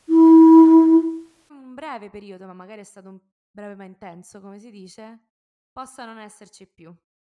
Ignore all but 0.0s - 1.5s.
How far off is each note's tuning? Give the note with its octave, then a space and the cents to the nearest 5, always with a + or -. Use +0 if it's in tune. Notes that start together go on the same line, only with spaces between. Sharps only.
E4 -30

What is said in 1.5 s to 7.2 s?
un breve periodo, ma magari è stato un breve ma intenso, come si dice, possa non esserci più.